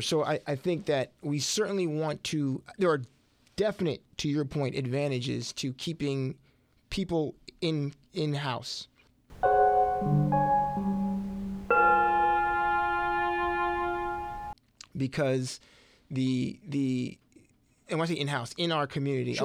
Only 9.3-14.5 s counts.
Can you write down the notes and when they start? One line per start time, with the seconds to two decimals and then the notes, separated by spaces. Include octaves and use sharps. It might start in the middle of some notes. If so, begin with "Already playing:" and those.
9.43 G#4 C5 C#5 F#5
10.01 D3 G3
10.32 C#5 G#5
10.77 G3
11.70 F4 B4 G#5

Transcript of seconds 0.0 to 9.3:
So I, I think that we certainly want to, there are definite, to your point, advantages to keeping people in in house